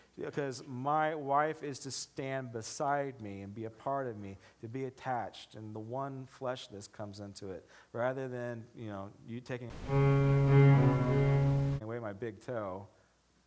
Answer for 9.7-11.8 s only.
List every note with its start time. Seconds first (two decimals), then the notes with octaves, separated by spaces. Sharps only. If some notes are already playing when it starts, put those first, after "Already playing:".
9.86 C#3
10.48 C#3
10.77 B2
11.07 C#3